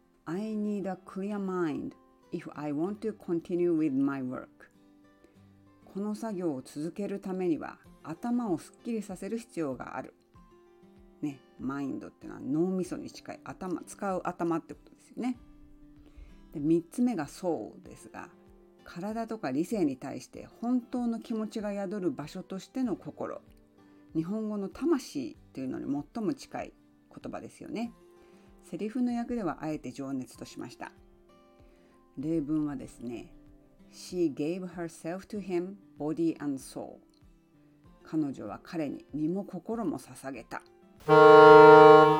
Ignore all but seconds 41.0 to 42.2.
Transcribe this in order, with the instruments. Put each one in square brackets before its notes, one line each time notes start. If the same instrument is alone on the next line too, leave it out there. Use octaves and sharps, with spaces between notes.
[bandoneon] D#3 [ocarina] A4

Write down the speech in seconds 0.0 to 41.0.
I need a clear mind if I want to continue with my work この作業を続けるためには頭をすっきりさせる必要がある。ね、マインドっていうのは脳みそに近い頭使う頭ってことですよね。で3つ目がそうですが 体とか理性に対して本当の気持ちが宿る場所としての心日本語の魂というのに最も近い言葉ですよね。セリフの役ではあえて情熱としました。例文はですね She gave herself to him body and soul 彼女は彼に身も心も捧げた、